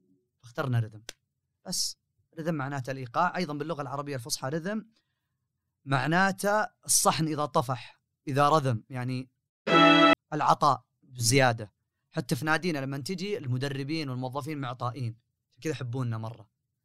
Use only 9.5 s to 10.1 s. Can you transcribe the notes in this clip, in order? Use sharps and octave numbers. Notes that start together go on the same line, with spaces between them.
E3 D4 E5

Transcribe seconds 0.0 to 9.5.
فاخترنا Rhythm بس رذم معناته الإيقاع. أيضا باللغة العربية الفصحى رذم معناته الصحن إذا طفح إذا رذم يعني